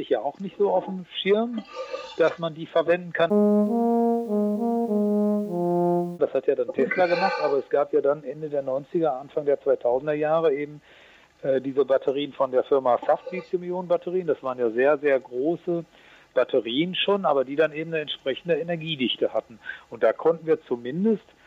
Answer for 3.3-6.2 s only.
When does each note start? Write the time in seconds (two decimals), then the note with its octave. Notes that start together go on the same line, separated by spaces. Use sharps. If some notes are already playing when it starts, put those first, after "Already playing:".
Already playing: G#3
3.69 A#3
4.28 G#3
4.58 A#3
4.88 G#3
5.47 F3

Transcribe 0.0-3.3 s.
ich ja auch nicht so auf dem Schirm, dass man die verwenden kann.